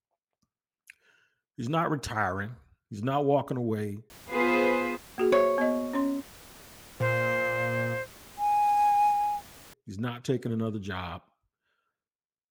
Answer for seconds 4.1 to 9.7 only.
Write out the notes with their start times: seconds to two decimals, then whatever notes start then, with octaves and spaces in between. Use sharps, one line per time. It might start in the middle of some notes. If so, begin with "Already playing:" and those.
4.31 B3 F4 G#4 B4 C5
5.18 A#3 F#4 G#4
5.32 C5 C#5 E5
5.58 B3 D#5
5.93 C#4 C#5 C6
7.00 A#2 C5
8.38 G#5